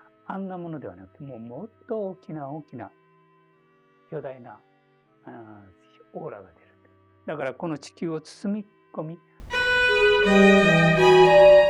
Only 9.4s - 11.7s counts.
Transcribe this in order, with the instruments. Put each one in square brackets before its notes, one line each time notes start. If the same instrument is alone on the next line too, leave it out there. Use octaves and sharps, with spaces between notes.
[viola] B4
[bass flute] G#4
[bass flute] G3 [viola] D#5 G5
[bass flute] E3
[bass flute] F#4 [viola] G#5 B5
[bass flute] D5 [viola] A#5